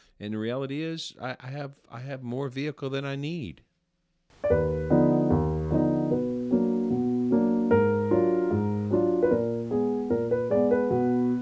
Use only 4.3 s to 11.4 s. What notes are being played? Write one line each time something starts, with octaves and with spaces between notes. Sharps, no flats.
D5
D#2 B4
D3 F3 B3 D#4
D#2
D3 F3 B3 D#4
B2 B4
F#3 A#3 D4
B2
F#3 A#3 D4
G#2 A#4
F#3 D4 F4
G#2
F#3 D4 F4
B4
A#2 A#4
G#3 B3 G#4
A#2 A#4
B4
G#3 B3 D5
B4
B2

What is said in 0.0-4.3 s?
And the reality is, I, I have I have more vehicle than I need